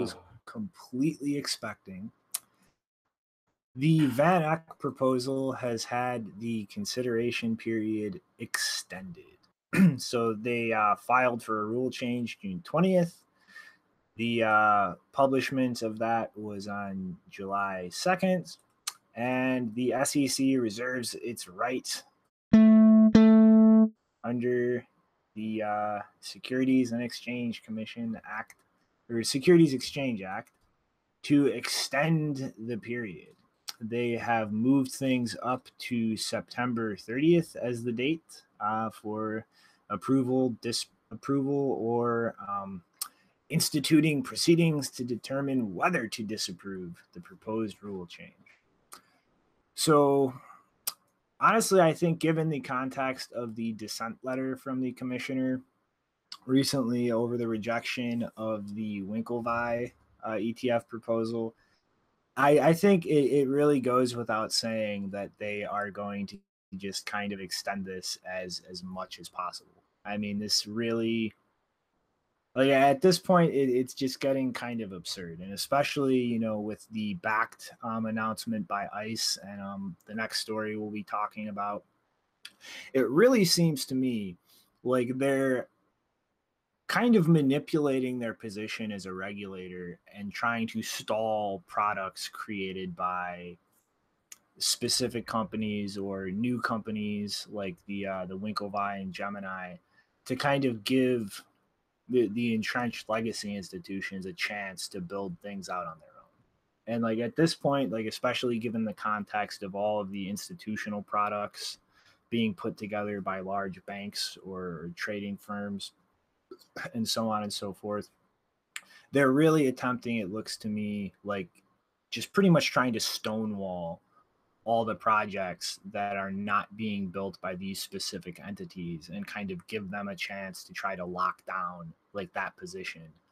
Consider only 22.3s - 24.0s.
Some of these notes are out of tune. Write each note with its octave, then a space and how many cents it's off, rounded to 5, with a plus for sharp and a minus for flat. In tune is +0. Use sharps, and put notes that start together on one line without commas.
A3 -5
A3 +5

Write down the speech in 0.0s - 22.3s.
was completely expecting the VanEck proposal has had the consideration period extended. so they uh, filed for a rule change June 20th. The uh, publishment of that was on July 2nd. And the SEC reserves its right